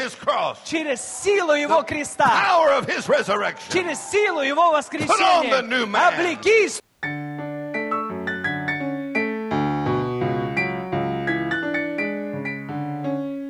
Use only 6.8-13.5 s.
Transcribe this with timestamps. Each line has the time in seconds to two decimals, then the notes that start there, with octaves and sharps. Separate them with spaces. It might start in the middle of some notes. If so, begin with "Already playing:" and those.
7.03 D3 A6 C#7
7.38 D4
7.74 A3 B6 D7
7.91 C#6 E6
8.09 F#2
8.27 F#6 A6
8.44 D3 G#6 B6
8.68 A6 C#7
8.80 C#4
9.15 A3 B6 D7
9.51 D2
9.86 B2
10.21 C#2
10.57 F#3 B6 D7
10.92 C#2
11.27 E3 G#6 B6
11.51 F#6 A6
11.63 D4
11.74 A6 C#7
11.98 G#3 B6 D7
12.33 C#3
12.45 B6 D7
12.69 D3
13.04 C#4